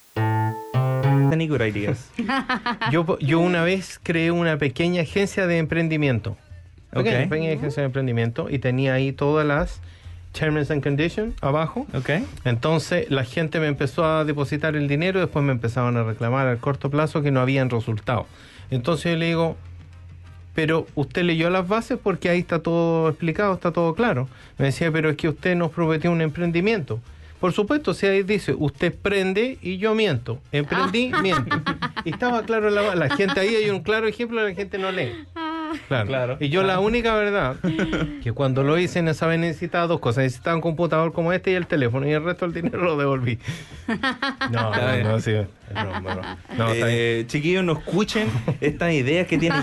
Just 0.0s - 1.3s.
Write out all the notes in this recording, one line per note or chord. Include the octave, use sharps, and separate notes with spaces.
A2
C3
C#3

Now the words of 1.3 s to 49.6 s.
any good ideas. yo, yo una vez creé una pequeña agencia de emprendimiento. Pequeña, Ok. pequeña agencia de emprendimiento y tenía ahí todas las terms and conditions abajo. ¿Ok? Entonces la gente me empezó a depositar el dinero y después me empezaban a reclamar al corto plazo que no habían resultado. Entonces yo le digo, pero usted leyó las bases porque ahí está todo explicado, está todo claro. Me decía, pero es que usted nos prometió un emprendimiento. Por supuesto, si ahí dice, usted prende y yo miento. Emprendí, miento. Y estaba claro la, la gente ahí, hay un claro ejemplo, la gente no lee. Claro. Claro, Y yo la única verdad, que cuando lo hice no sabía necesitaba dos cosas. Necesitaba un computador como este y el teléfono y el resto del dinero lo devolví. No, Está no, bien. no, sí, es broma, broma. No, está bien. Eh, chiquillos, no escuchen estas ideas que tiene